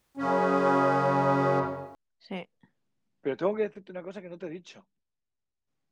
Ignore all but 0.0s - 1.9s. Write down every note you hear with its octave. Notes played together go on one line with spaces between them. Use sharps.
F#2 C#3 C#4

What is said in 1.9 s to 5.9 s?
Sí. Pero tengo que decirte una cosa que no te he dicho.